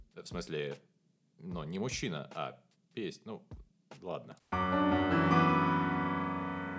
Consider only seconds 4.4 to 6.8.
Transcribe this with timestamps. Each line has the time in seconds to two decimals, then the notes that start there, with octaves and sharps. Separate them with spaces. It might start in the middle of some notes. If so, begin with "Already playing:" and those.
4.52 F#2 D6
4.72 D4
4.92 F#2
5.11 E3 E6
5.31 B3 D6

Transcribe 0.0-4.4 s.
В смысле, ну, не мужчина, а песня. Ну, ладно.